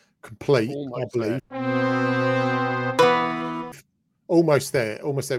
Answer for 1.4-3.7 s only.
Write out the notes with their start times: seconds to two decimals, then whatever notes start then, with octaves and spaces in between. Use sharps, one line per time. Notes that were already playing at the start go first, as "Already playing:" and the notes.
1.53 B2 B3 C4 C5
2.99 E3 B3 B4